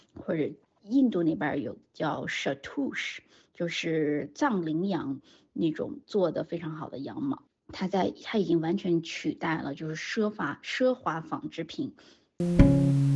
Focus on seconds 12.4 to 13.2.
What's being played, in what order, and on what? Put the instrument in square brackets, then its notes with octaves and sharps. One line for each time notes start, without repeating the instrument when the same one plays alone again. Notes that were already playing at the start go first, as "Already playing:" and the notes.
Already playing: [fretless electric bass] F3
[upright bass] C#3 [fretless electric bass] C#4